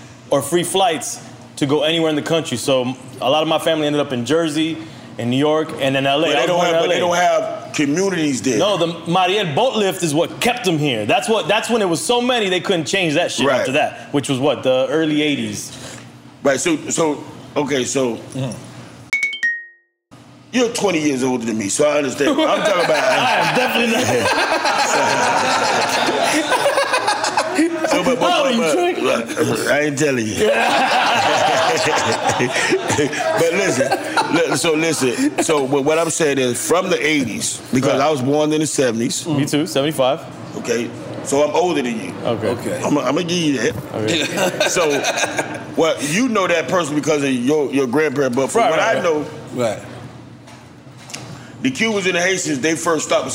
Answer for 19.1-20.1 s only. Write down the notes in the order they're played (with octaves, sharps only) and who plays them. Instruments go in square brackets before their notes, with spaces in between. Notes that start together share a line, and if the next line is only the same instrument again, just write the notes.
[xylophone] C#7
C#7
G7
A#6